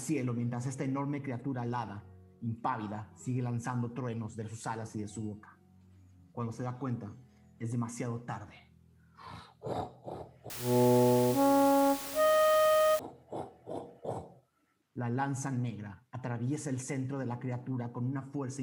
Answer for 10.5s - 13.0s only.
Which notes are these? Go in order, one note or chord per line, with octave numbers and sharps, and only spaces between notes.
B2
C#4
D#5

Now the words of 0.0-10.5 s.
cielo mientras esta enorme criatura alada, impávida, sigue lanzando truenos de sus alas y de su boca. Cuando se da cuenta, es demasiado tarde.